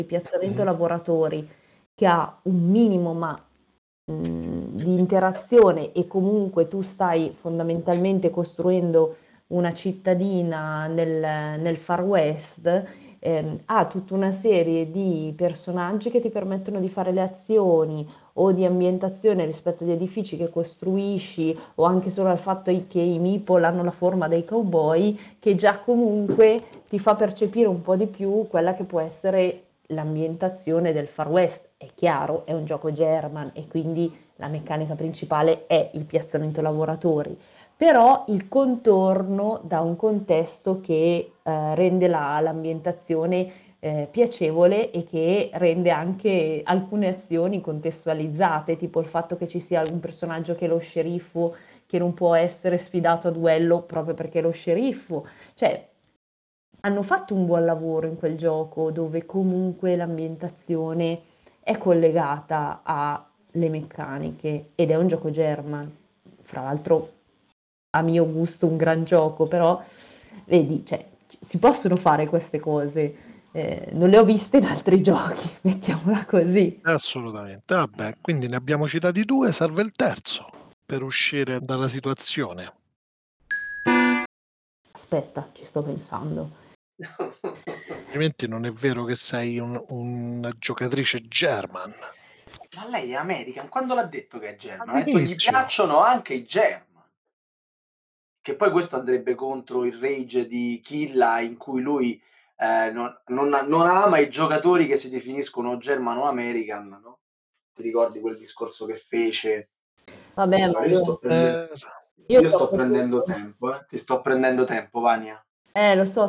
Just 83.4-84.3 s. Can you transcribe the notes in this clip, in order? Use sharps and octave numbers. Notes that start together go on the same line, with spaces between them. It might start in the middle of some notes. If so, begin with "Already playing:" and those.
G#6
B3 D4 F4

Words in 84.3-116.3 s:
Aspetta, ci sto pensando. Altrimenti non è vero che sei un, una giocatrice German. Ma lei è American, quando l'ha detto che è German? Ha detto gli piacciono anche i German. Che poi questo andrebbe contro il rage di Killa in cui lui eh, non, non, non, ama i giocatori che si definiscono German o American, no? Ti ricordi quel discorso che fece? Vabbè, allora, io sto prendendo, eh, io io sto prendendo tempo, eh? ti sto prendendo tempo, Vania. Eh, lo so,